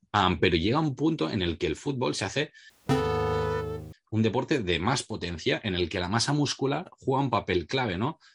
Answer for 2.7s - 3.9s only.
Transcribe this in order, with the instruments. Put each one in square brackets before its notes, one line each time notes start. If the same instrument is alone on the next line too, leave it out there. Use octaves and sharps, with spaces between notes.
[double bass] D#2 G#2 [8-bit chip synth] C#3 C4 [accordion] B3 [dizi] A4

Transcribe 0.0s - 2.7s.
pero llega un punto en el que el fútbol se hace